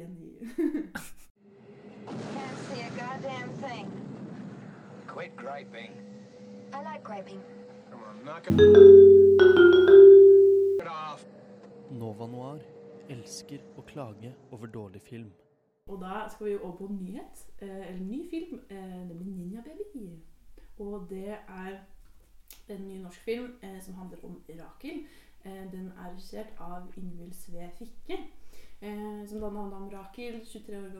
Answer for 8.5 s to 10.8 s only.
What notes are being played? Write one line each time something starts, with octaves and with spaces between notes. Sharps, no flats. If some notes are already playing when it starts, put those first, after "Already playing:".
Already playing: F#2 D#3 G#3 B3 E4
G#4
G4
F#4
F4
F#4
G4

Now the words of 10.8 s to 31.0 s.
Nova Noir elsker å klage over dårlig film. og da skal vi over på nyhet, eh, eller ny film, eh, nemlig 'Ninja Baby'. Og det er en ny norsk film eh, som handler om Rakel. Den er regissert av Ingvild Sve Fikke. Som da handler om Rakel, 23 år